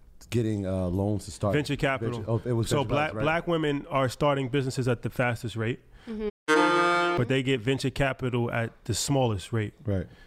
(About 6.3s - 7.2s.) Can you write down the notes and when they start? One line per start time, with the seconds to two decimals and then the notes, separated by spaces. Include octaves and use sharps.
6.48 D#3
6.56 F3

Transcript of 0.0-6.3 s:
getting uh, loans to start venture capital. venture- oh, it was so black right? black women are starting businesses at the fastest rate, Mm-hmm.